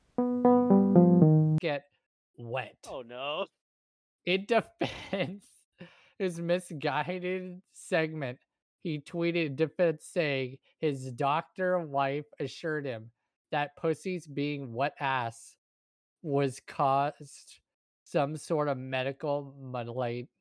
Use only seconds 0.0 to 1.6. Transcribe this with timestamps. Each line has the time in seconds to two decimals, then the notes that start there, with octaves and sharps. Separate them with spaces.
0.18 B3
0.45 B3
0.70 G3
0.96 F3
1.22 D#3